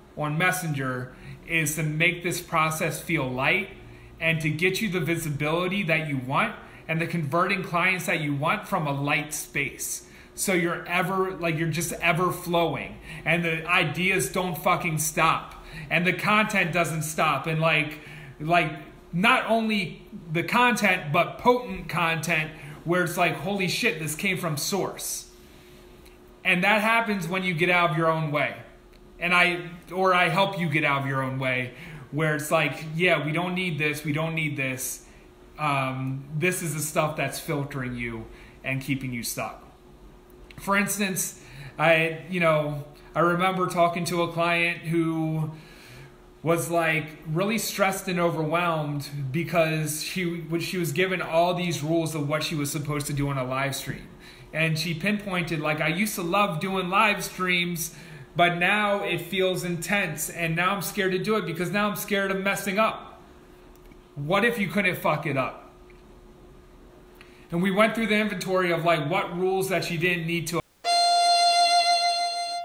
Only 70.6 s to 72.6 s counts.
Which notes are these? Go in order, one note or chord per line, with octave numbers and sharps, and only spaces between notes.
F5 C7